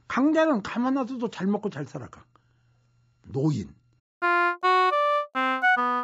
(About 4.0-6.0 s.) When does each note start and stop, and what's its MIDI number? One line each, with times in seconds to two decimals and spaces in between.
4.22 4.49 65
4.64 4.88 66
4.92 5.20 74
5.35 5.57 60
5.63 5.72 78
5.77 6.01 59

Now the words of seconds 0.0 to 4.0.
강자는 가만 놔둬도 잘 먹고 잘 살아가. 노인,